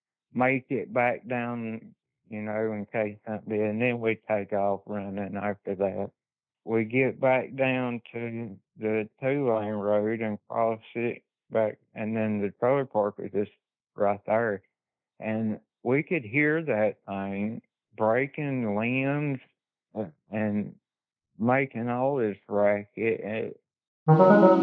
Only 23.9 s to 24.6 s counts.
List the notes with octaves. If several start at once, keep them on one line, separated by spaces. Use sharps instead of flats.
D#3 C#4 E4
F#3
G#3
F#3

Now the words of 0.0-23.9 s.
make it back down, you know, in case something, and then we take off running after that. We get back down to the two lane road and cross it back, and then the trailer park is just right there. And we could hear that thing breaking limbs and making all this racket and,